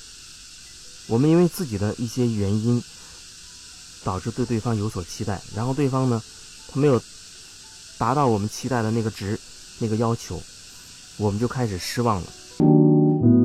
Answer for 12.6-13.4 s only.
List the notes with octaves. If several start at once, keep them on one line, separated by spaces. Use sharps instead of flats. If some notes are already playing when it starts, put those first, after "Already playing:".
Already playing: D#3 F#3 A#3 D4 G4
A2 F#3 B3 E4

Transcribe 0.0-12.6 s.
我们因为自己的一些原因，导致对对方有所期待，然后对方呢，他没有达到我们期待的那个值、那个要求，我们就开始失望了，